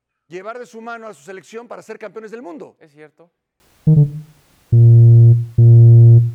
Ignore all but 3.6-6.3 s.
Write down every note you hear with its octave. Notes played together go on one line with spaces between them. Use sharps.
D#3
D3
A#2
A#2